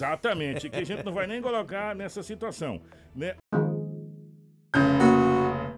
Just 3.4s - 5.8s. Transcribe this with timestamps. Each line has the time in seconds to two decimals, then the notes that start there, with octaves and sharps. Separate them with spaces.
3.53 D#3 F3 G#3
4.74 F1 C#3 G6
5.00 A#3 F#4